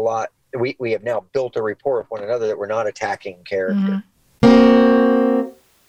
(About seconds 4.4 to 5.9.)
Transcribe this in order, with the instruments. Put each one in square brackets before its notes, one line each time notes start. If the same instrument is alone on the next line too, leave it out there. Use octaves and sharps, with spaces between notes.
[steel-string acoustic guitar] A#3 C4 F#4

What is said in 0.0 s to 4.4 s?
lot. We, we have now built a rapport with one another that we're not attacking character, Mhm.